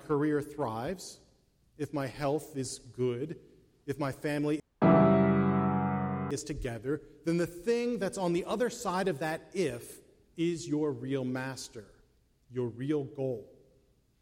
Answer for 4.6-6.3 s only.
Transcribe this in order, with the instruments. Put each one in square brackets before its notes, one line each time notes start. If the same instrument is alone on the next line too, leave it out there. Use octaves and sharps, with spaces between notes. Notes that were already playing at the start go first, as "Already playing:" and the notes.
[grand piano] F#2 C#3 E3 G3 E4